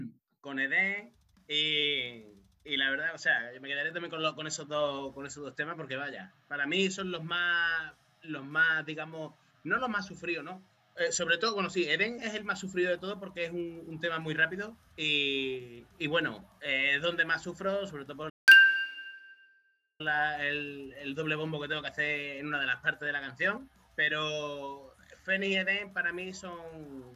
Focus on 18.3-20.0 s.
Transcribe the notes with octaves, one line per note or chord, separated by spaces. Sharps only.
G6 F7